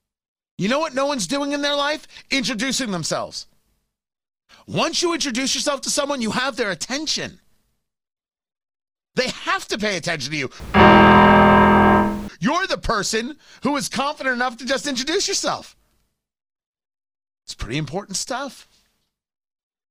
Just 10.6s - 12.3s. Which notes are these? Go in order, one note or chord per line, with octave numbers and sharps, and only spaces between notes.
E1 A1